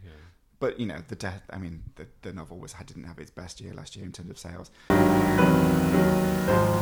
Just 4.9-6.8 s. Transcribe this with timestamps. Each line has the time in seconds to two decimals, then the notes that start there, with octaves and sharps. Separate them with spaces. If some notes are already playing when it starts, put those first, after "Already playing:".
Already playing: G#1 G2 D#3 F#3
5.38 E2 C3 D#3 F#3 B4
5.93 D#2 D#3 F#3
6.48 G#1 G#2 F3 C5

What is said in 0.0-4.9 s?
Yeah. But you know the death i mean the, the novel was didn't have its best year last year in terms of sales